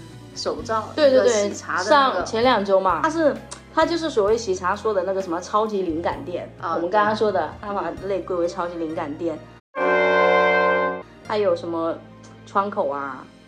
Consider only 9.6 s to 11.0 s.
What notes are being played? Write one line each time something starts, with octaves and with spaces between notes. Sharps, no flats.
F#2 D4 C5